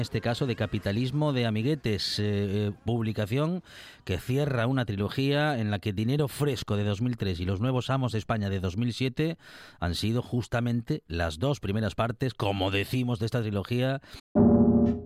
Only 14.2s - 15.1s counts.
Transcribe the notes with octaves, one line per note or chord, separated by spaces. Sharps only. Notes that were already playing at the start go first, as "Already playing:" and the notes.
A1 E2 G2 A#2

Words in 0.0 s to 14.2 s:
este caso de Capitalismo de Amiguetes, eh, eh, publicación que cierra una trilogía en la que Dinero Fresco de 2003 y Los Nuevos Amos de España de 2007 han sido justamente las dos primeras partes, como decimos, de esta trilogía